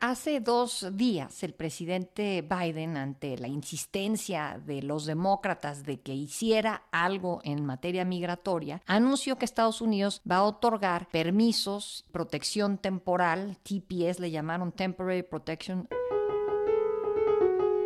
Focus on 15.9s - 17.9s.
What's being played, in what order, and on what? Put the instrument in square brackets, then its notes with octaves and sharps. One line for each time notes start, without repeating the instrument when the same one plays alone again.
[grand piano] B4
G#4
G#4
G#4
A4
G#4
A4
G#4
F#4
G#4